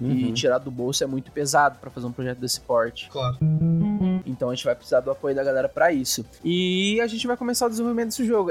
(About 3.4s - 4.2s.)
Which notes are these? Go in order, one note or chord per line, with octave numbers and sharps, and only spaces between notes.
D#3
E3
G#3
F#3